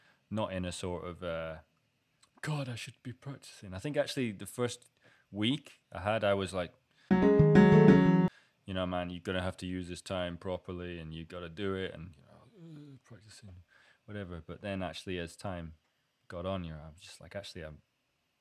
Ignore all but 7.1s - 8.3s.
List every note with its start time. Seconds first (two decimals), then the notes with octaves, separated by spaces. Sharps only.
7.11 F#3
7.22 G#3 C#4
7.39 D#3
7.55 F#3 G#3
7.72 D#3 A3
7.88 F#3 C#4
8.06 E3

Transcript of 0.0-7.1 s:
not in a sort of uh, God I should be practicing. I think actually the first week I had I was like